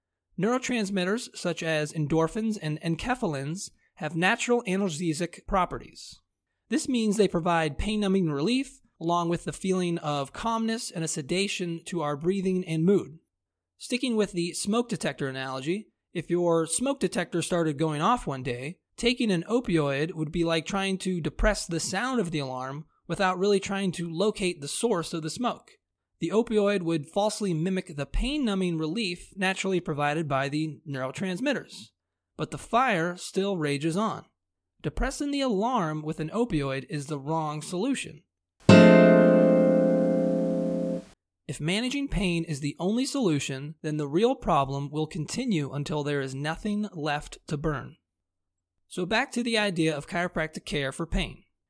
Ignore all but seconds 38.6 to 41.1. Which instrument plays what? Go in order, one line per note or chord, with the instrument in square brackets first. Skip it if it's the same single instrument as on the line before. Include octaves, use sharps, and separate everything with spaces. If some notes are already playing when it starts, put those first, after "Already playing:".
[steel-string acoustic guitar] F3 G#3 A3 C4 D4 C5